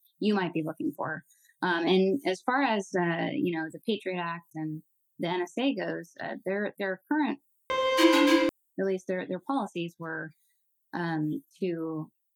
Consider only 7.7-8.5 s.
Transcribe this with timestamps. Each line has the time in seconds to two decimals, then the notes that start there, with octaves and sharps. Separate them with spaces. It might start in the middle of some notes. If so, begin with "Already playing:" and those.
Already playing: C5
7.98 E4
8.13 D4
8.27 E4